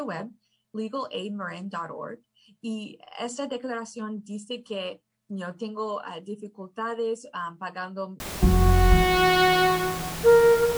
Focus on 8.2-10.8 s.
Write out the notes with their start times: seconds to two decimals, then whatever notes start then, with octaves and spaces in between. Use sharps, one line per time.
8.43 F1 F3 F#4
8.91 E3
10.24 A#4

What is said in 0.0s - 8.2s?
web legalaidmarin.org y esta declaración dice que yo tengo uh, dificultades um, pagando